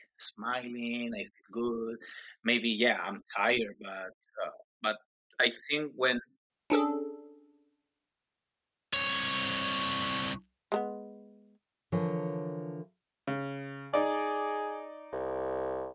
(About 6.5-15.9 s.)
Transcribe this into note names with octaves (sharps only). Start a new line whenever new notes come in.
C#4 D4 G#4 A4
C2 C#5
G#3 A3 B3
D3 E3 F3 A#4 C#5
C#3
D#4 G#4 D5
C2